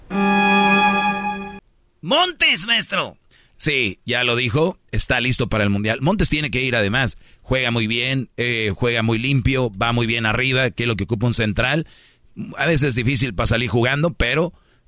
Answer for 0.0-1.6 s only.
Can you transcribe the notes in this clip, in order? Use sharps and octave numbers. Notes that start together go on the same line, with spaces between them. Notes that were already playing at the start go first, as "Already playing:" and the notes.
G3 G#5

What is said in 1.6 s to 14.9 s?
Montes, maestro. Sí, ya lo dijo, está listo para el Mundial. Montes tiene que ir además, juega muy bien, eh, juega muy limpio, va muy bien arriba, que es lo que ocupa un central. A veces es difícil para salir jugando, pero